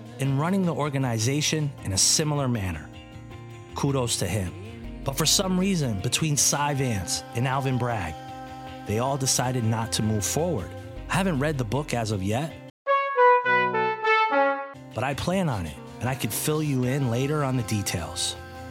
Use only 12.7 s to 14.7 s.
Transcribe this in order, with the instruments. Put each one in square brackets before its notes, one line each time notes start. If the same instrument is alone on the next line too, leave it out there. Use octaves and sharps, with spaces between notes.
[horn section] C#5
B4
B2 F#3 B4
A4
A4
C#4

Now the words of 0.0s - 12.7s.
and running the organization in a similar manner. Kudos to him. But for some reason, between Cy Vance and Alvin Bragg, they all decided not to move forward. I haven't read the book as of yet,